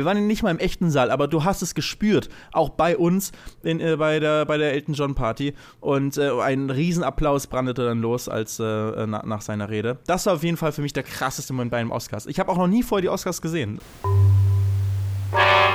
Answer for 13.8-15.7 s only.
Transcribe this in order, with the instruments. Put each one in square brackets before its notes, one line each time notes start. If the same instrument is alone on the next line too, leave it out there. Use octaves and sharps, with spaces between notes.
[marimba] G2
[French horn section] F#2 G3 [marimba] A#5 G#6 A6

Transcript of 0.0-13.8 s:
Wir waren ja nicht mal im echten Saal, aber du hast es gespürt. Auch bei uns in, äh, bei, der, bei der Elton John Party. Und äh, ein Riesenapplaus brandete dann los als äh, na, nach seiner Rede. Das war auf jeden Fall für mich der krasseste Moment bei einem Oscars. Ich habe auch noch nie vorher die Oscars gesehen.